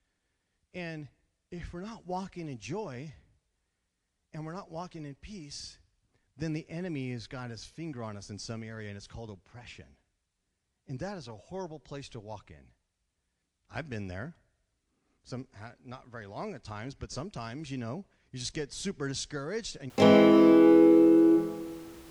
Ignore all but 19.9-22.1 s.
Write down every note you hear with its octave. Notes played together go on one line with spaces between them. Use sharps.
E3 G#3 C4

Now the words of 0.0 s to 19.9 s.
And if we're not walking in joy and we're not walking in peace, then the enemy has got his finger on us in some area and it's called oppression. And that is a horrible place to walk in. I've been there. Some not very long at times, but sometimes, you know, you just get super discouraged and